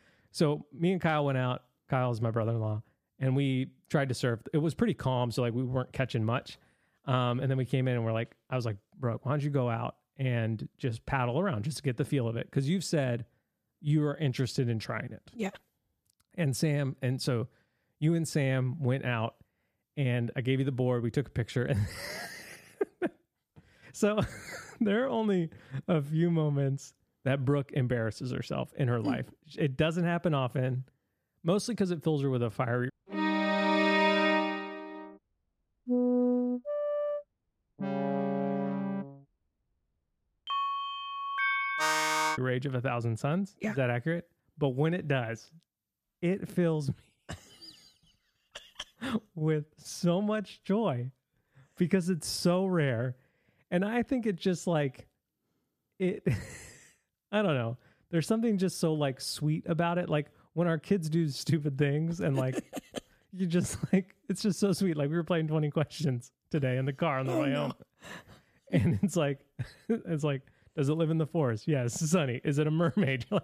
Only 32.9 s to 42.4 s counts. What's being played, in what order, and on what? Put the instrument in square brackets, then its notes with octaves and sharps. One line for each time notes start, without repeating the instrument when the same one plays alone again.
[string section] G3 D#4
[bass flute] B3
D5
[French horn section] C#3 [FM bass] G3
[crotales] C#6 G7
G6 C#7
[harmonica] D#3 D#4 [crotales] D6 F#6 G6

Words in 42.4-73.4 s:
rage of a thousand suns. Yeah. Is that accurate? But when it does, it fills me with so much joy because it's so rare. And I think it just like it I don't know. There's something just so like sweet about it. Like when our kids do stupid things and like you just like it's just so sweet. Like we were playing 20 questions today in the car on the way home. And it's like it's like, does it live in the forest? Yes. Sunny. Is it a mermaid? You're